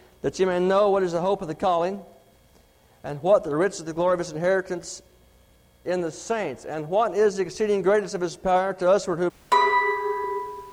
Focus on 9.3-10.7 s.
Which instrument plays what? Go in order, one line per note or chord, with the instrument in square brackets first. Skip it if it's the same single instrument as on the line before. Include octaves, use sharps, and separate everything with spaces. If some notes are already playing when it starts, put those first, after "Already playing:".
[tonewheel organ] G4 G#4 [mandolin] B5